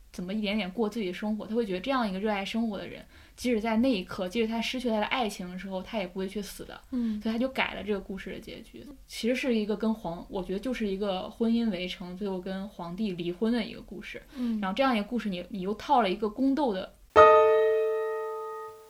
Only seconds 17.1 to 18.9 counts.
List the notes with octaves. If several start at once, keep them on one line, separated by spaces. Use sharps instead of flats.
A4 D#5 D#6